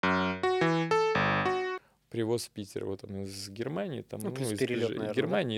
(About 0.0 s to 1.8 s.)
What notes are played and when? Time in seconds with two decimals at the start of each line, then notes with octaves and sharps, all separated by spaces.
0.03 F#2
0.43 F#4
0.61 E3
0.91 A4
1.15 G1
1.46 F#4